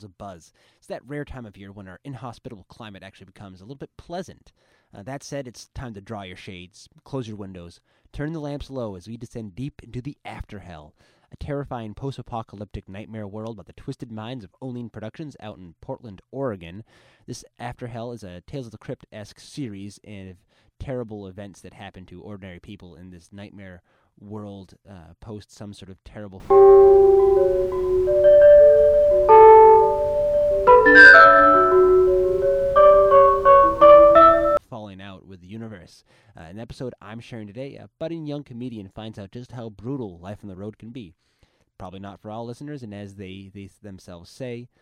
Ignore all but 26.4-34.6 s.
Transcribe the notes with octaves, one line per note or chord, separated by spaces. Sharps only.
G4 C#5 G5
C#5
F#4
F#4
F#4
C#5
F#4
F#4
F#4
D5
D5
D5
A4
D5
D5
F#4
G4 A4 A5
G4
G4
D5
D5
D5
D5
G4
A4 B4 B5
D4 A6
G6
C#5 F#6
E5 E6
C#5
D4
F#4
F#4
F#4
C#5
G4
C#5
C#5
G4 D5 D6
G4
G4 C#5 C#6
C#5
B4 C#5 C#6
E4
E4 D5 D6
E4
E4 E5 E6
D5